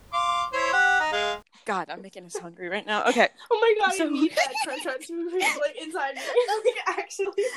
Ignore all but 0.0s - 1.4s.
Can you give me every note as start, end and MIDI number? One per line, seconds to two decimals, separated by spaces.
0.13 0.43 77
0.13 0.43 84
0.13 0.43 86
0.53 0.71 64
0.53 0.71 72
0.53 0.71 73
0.73 0.99 67
0.73 0.99 78
1.00 1.09 63
1.12 1.32 56
1.12 1.32 77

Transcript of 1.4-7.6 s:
God, I'm making us hungry right now. Okay. Oh my god, So- I need that crunch crunch like inside me. like actually.